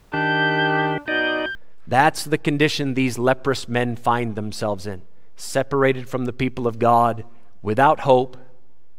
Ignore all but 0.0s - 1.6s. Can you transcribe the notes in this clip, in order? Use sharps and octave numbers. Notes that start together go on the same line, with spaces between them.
D#3 D4 G4 G6
B2 D#4 D5 D#5 G6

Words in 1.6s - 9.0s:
That's the condition these leprous men find themselves in separated from the people of God, without hope.